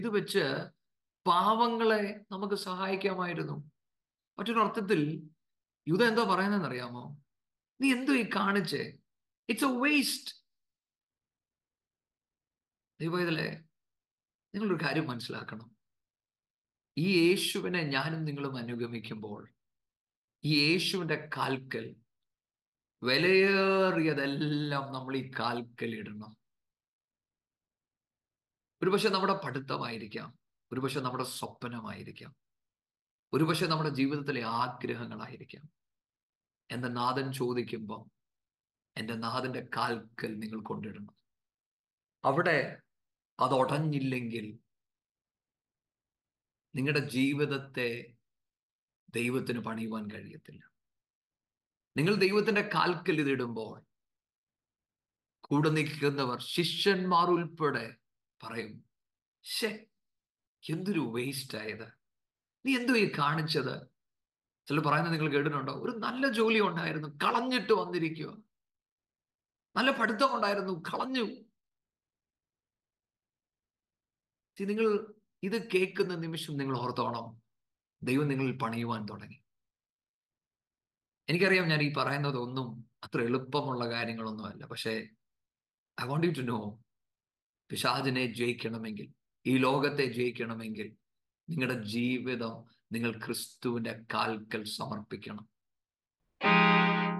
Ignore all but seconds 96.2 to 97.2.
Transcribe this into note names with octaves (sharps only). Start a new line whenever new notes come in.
F3 G#3 D#4 G4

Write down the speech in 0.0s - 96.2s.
ഇത് വെച്ച് പാവങ്ങളെ നമുക്ക് സഹായിക്കാമായിരുന്നു. മറ്റൊരു അർത്ഥത്തിൽ യുദ്ധ എന്തോ പറയുന്നതെന്ന് അറിയാമോ നീ എന്തോ ഈ കാണിച്ചേ? ഇറ്റ്സ് എ വേസ്റ്റ് ദൈവത്തിലെ നിങ്ങളൊരു കാര്യം മനസ്സിലാക്കണം. ഈ യേശുവിനെ ഞാനും നിങ്ങളും അനുഗമിക്കുമ്പോൾ ഈ യേശുവിന്റെ കാൽക്കൽ വിലയേറിയതെല്ലാം നമ്മൾ ഈ കാൽക്കൽ ഇടണം. ഒരുപക്ഷെ നമ്മുടെ പഠിത്തമായിരിക്കാം ഒരുപക്ഷെ നമ്മുടെ സ്വപ്നമായിരിക്കാം. ഒരുപക്ഷെ നമ്മുടെ ജീവിതത്തിലെ ആഗ്രഹങ്ങളായിരിക്കാം. എന്റെ നാഥൻ ചോദിക്കുമ്പം എന്റെ നാഥന്റെ കാൽക്കൽ നിങ്ങൾ കൊണ്ടിടണം. അവിടെ അത് ഉടഞ്ഞില്ലെങ്കിൽ നിങ്ങളുടെ ജീവിതത്തെ ദൈവത്തിന് പണിയുവാൻ കഴിയത്തില്ല. നിങ്ങൾ ദൈവത്തിന്റെ കാൽക്കൽ ഇതിടുമ്പോൾ കൂടെ നിൽക്കുന്നവർ ശിഷ്യന്മാർ ഉൾപ്പെടെ പറയും ശേ എന്തൊരു വേസ്റ്റ് ആയത് നീ എന്തോ ഈ കാണിച്ചത്? ചില പറയുന്നത് നിങ്ങൾ കേട്ടിട്ടുണ്ടോ? ഒരു നല്ല ജോലി ഉണ്ടായിരുന്നു കളഞ്ഞിട്ട് വന്നിരിക്കുക നല്ല പഠിത്തം ഉണ്ടായിരുന്നു കളഞ്ഞു. നിങ്ങൾ ഇത് കേൾക്കുന്ന നിമിഷം നിങ്ങൾ ഓർത്തോണം ദൈവം നിങ്ങളിൽ പണിയുവാൻ തുടങ്ങി. എനിക്കറിയാം ഞാൻ ഈ പറയുന്നത് ഒന്നും അത്ര എളുപ്പമുള്ള കാര്യങ്ങളൊന്നുമല്ല പക്ഷേ I want you to know പിശാജിനെ ജയിക്കണമെങ്കിൽ ഈ ലോകത്തെ ജയിക്കണമെങ്കിൽ നിങ്ങളുടെ ജീവിതം നിങ്ങൾ ക്രിസ്തുവിന്റെ കാൽക്കൽ സമർപ്പിക്കണം.